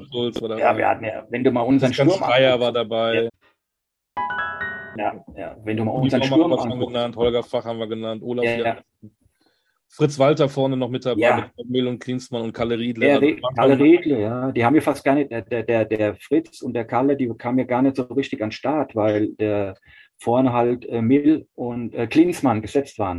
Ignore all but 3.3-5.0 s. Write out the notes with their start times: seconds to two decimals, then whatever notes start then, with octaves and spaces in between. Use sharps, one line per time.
4.17 G#5 B5
4.30 F#6
4.38 E6 G#6
4.61 F#6 A#6